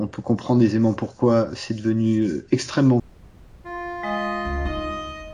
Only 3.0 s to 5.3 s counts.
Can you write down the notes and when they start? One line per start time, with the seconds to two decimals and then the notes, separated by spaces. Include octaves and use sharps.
3.65 F4
4.03 G#3 D#5
4.45 C#2
4.65 D#4 D#5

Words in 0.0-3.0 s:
on peut comprendre aisément pourquoi c'est devenu extrêmement